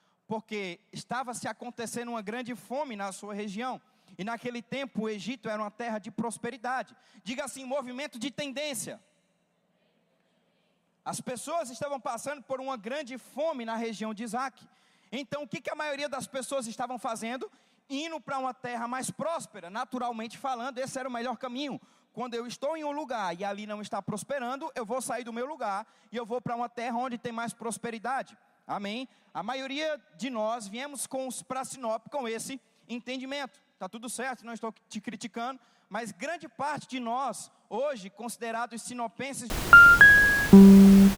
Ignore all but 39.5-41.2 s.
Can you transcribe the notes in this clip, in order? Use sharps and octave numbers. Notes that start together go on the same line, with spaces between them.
F6
G#6
G3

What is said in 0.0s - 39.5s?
Porque estava se acontecendo uma grande fome na sua região. E naquele tempo o Egito era uma terra de prosperidade. Diga assim: movimento de tendência. As pessoas estavam passando por uma grande fome na região de Isaac. Então, o que, que a maioria das pessoas estavam fazendo? Indo para uma terra mais próspera, naturalmente falando, esse era o melhor caminho. Quando eu estou em um lugar e ali não está prosperando, eu vou sair do meu lugar e eu vou para uma terra onde tem mais prosperidade. Amém? A maioria de nós viemos para Sinop com esse entendimento. Está tudo certo, não estou te criticando, mas grande parte de nós, hoje, considerados sinopenses